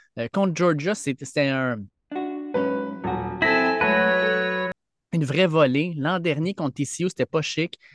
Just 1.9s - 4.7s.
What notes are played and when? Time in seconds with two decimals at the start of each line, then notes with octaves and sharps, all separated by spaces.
2.12 D4 F#4
2.54 G#2 F#3 C#4 B4
3.04 D#1 F#3 F#4
3.42 C4 E4 A4 G#5 A#6 B6
3.81 F#3 G#3 A3 F#4 B4 C#5 A5
4.23 A4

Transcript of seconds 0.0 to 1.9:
Euh, contre Georgia, c'était